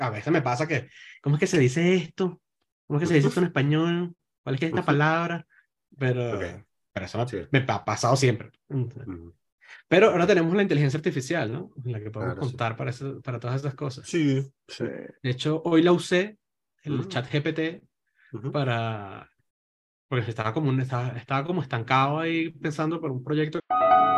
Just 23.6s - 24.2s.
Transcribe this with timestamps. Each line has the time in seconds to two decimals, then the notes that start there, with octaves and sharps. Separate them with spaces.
23.70 F#5 D#6
23.81 E5
23.91 F#5